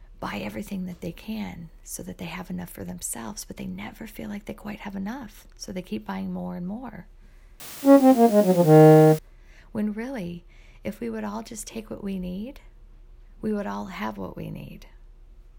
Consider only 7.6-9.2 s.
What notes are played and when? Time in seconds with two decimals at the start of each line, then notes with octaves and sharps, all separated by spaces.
7.85 C#4
8.00 C4
8.15 A#3
8.30 G#3
8.44 F#3
8.54 F3
8.64 D#3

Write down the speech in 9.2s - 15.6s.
When really, if we would all just take what we need, we would all have what we need.